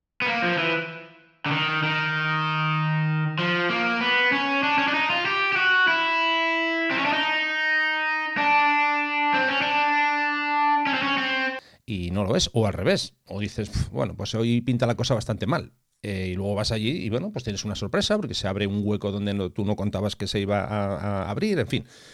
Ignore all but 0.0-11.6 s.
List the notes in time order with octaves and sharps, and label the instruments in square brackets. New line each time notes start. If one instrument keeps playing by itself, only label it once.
[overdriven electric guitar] B3
A#3
F3
E3
D3
D#3
D#3
F3
A#3
B3
C#4
D4
C#4
D4
D#4
F4
G4
G4
F#4
E4
C4
C#4
D4
D#4
D4
C4
C#4
D4
C#4
C4
C#4
C4